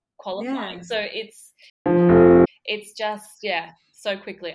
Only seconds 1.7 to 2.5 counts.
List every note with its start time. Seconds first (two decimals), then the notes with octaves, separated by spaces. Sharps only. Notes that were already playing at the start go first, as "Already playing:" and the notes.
1.86 F3
2.09 F1